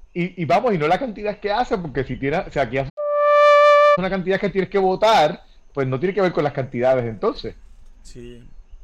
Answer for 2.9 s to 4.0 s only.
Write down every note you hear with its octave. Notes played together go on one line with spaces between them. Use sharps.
D5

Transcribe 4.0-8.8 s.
una cantidad que tienes que votar, pues no tiene que ver con las cantidades entonces. Sí.